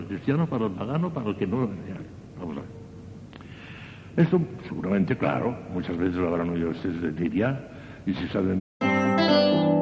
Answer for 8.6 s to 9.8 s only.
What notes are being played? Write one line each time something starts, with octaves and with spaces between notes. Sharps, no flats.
G2 C4
G2
E4
B3 D4
E3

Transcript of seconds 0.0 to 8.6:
el cristiano, para el pagano, para el que no... Vamos a ver. Esto seguramente, claro, muchas veces lo habrán oído ustedes decir ya, y si saben